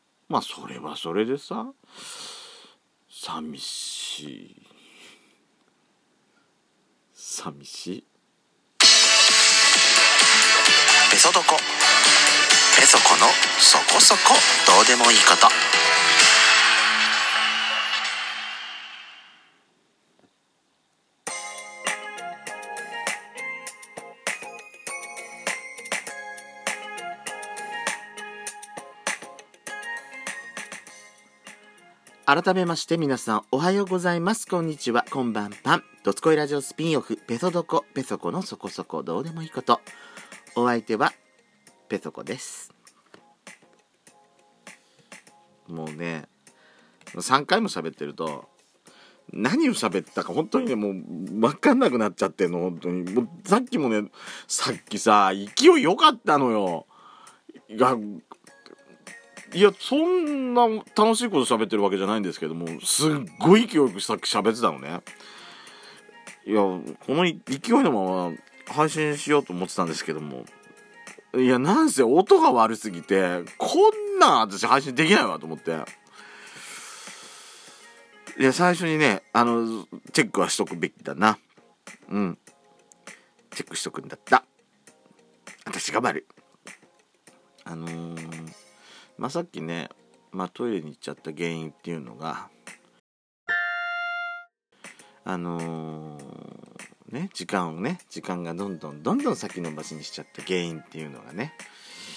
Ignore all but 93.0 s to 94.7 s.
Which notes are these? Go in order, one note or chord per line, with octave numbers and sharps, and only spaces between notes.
F5 G6 A6 A#6